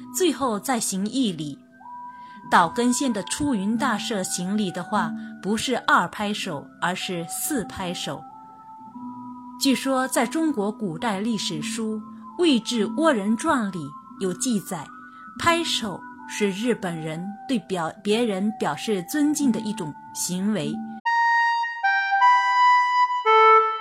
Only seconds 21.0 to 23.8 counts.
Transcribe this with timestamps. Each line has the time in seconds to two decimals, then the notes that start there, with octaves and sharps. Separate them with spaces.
21.06 A#5
21.84 G5
22.21 B5
23.26 A4